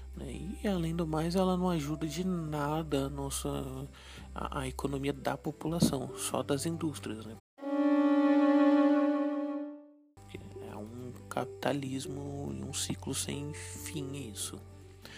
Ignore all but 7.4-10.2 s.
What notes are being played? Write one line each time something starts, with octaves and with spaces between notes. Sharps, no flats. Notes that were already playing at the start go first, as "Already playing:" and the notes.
C#4 D4